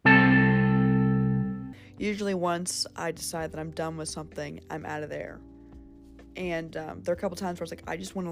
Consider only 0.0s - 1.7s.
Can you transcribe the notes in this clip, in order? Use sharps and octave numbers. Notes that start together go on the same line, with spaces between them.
C2 C4 A4 A5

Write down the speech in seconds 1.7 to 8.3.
usually once I decide that I'm done with something, I'm out of there. And um, there are a couple times where I was like, I just want to